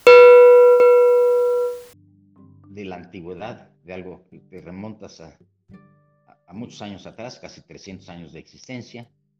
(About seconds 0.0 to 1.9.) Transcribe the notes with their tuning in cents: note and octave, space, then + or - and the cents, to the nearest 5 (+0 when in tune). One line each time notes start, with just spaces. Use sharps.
B4 -15
B4 -20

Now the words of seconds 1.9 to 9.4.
de la antigüedad, de algo que te remontas a, muchos años atrás, casi 300 años de existencia,